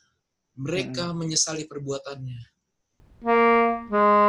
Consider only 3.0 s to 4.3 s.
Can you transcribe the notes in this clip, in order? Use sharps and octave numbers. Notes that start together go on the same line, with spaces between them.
A#3
G#3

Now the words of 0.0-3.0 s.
mereka menyesali perbuatannya.